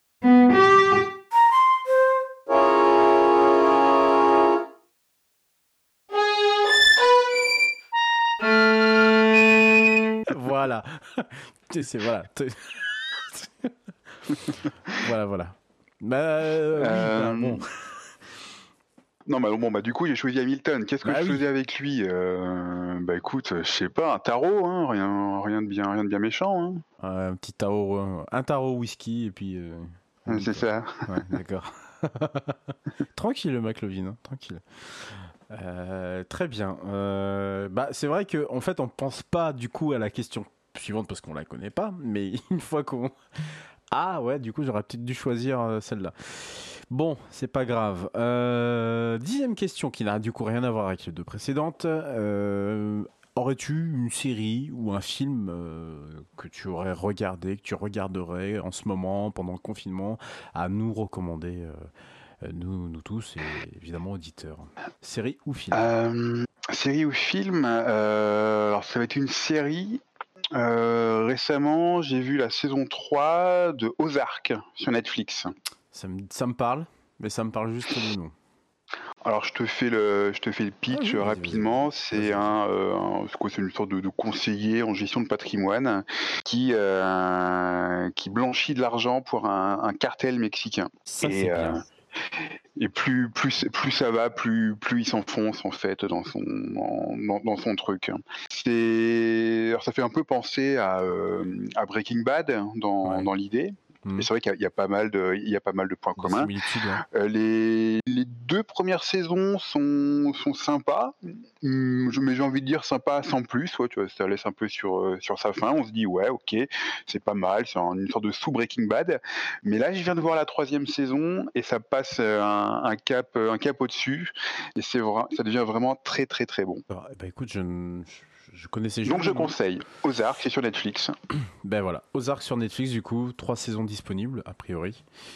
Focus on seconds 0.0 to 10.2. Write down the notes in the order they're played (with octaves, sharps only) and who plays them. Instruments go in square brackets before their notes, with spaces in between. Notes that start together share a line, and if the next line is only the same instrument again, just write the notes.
[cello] B3
G4
[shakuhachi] A#5
C6
C5
[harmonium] C#4 E4 F4 G#4 A#4 C#5
[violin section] G#4
A6
B4
D7
[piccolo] A#5
[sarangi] A3 [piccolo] F6
[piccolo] D#7